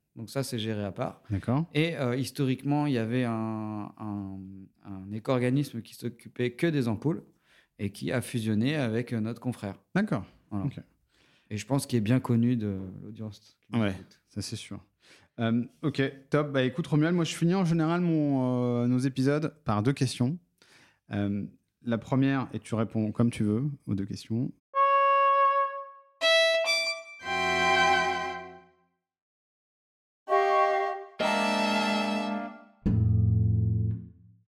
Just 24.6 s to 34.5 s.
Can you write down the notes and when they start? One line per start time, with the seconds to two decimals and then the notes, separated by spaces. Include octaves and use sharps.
24.76 C#5
26.21 E5
26.66 D6
27.25 F2 F#4 E5 G5 C6 G6
30.29 G4 D#5 F5 C#6
31.21 G#3 A#3 D4 D#5 E5 G5 A5 A#5
32.86 F2 A2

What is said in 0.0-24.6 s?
Donc ça, c'est géré à part. D'accord. Et euh, historiquement, il y avait un, un, un éco-organisme qui s'occupait que des ampoules et qui a fusionné avec euh, notre confrère. D'accord. Voilà. Et je pense qu'il est bien connu de l'audience. Ouais. Ça, c'est sûr. Euh, ok, top. Bah écoute, Romuald, moi je finis en général mon, euh, nos épisodes par deux questions. La première, et tu réponds comme tu veux aux deux questions.